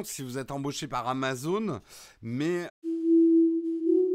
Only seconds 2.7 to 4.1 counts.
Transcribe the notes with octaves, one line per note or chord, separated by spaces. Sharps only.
E4
E4
F#4